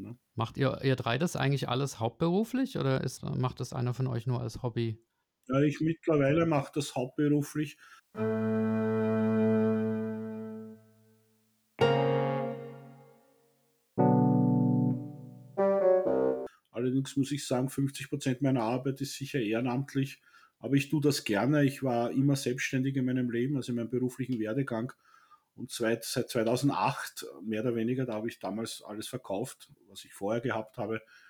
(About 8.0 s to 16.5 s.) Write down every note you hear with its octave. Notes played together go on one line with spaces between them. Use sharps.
A2 A3
C#3 A#3 C4 A#4
B2 D3 F#3 B3 D4
G3
F#3
C2